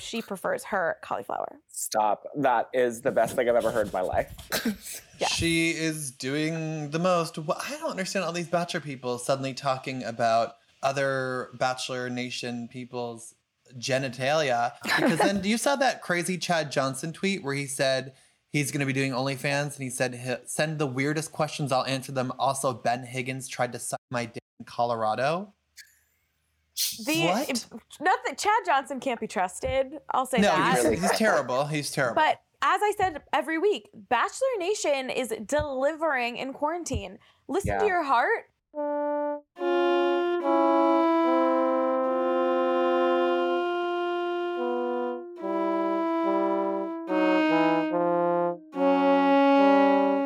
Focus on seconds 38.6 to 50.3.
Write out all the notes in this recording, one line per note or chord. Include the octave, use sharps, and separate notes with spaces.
D4
C#4 F4
C#4 E4
C4
F4
B3
G3 E4
G3
F#3 D#4
E3
F3
F#3 C#4
G3